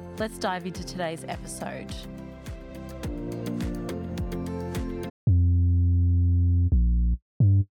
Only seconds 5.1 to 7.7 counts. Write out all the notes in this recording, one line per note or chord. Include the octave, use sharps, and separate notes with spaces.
F2
A#1
G2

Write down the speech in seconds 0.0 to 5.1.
Let's dive into today's episode.